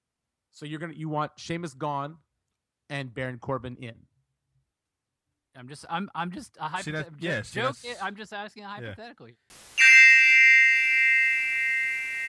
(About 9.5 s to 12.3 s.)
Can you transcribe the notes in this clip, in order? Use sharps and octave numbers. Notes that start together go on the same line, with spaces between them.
G6 A#6 C7 D7 E7 F7